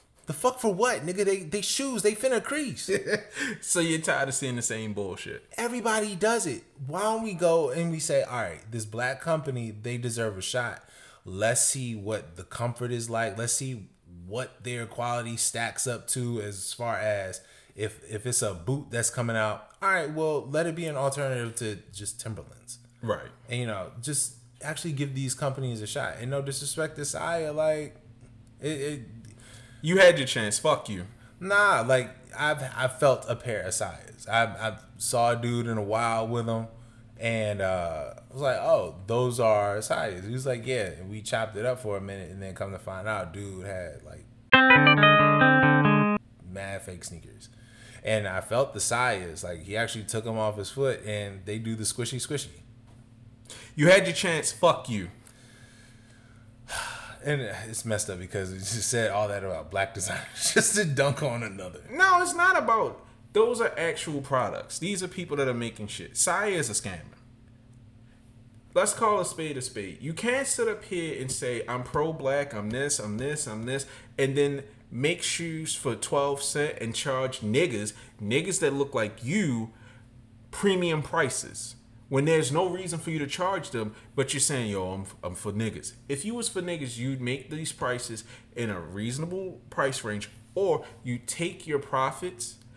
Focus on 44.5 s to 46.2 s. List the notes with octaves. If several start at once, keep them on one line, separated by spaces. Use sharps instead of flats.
C4 C5
B4
D3
D5
G#3
D#5
D3
C4
D3
G#3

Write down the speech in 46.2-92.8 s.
mad fake sneakers, and I felt the size. Like he actually took them off his foot, and they do the squishy squishy. You had your chance. Fuck you. And it's messed up because it just said all that about black designers just to dunk on another. No, it's not about. Those are actual products. These are people that are making shit. Saya is a scammer. Let's call a spade a spade. You can't sit up here and say I'm pro black, I'm this, I'm this, I'm this, and then make shoes for 12 cent and charge niggas, niggas that look like you, premium prices. When there's no reason for you to charge them, but you're saying, yo, I'm, I'm for niggas. If you was for niggas, you'd make these prices in a reasonable price range, or you take your profits,